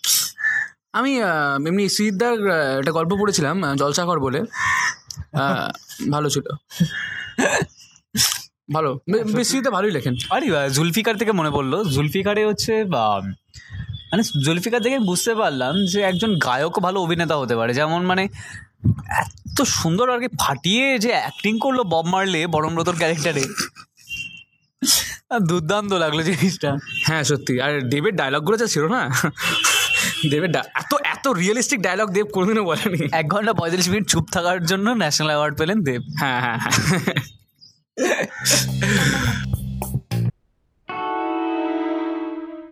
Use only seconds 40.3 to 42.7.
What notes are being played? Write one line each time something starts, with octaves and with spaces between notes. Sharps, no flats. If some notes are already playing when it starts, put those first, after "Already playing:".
D#4 E4 F#4 A4